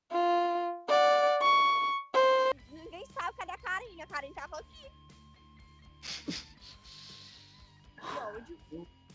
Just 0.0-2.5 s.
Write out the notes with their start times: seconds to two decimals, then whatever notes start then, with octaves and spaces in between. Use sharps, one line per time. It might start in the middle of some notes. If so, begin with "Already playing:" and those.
0.12 F4
0.89 D5 F#5
1.42 C#6
2.14 C5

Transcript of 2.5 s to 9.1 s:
Ninguém sabe cadê a Karine. A Karine tava aqui. Que ódio.